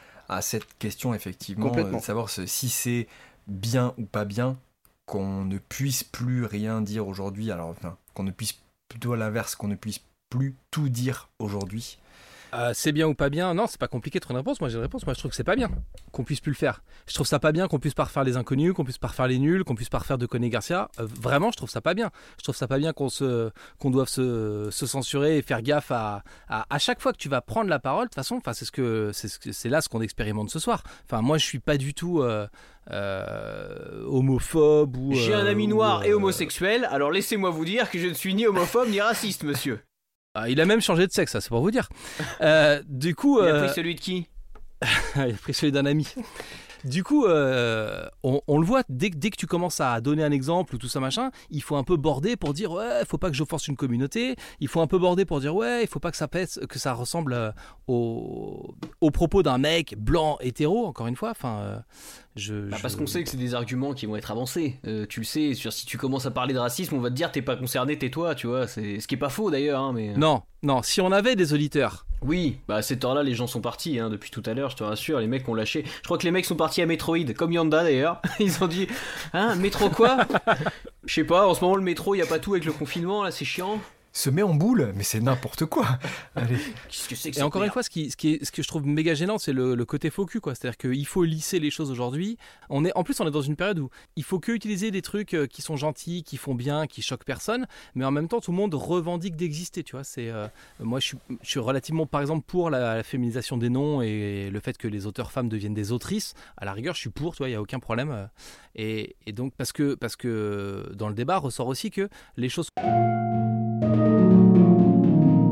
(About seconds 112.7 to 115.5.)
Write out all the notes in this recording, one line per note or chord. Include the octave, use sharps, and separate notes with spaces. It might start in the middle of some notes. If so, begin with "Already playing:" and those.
F#5
A#2 A3 F4 F5
A#2 A3
A#2 A3 D#4 D#5
D#4 D#5
A3 A4
F#3 F#4
A#2 F#3 A3 F#4
F3 F4
A#2 F3 A#3 C#4
D#3 D#4
C4
A#2 F3 A#3 C#4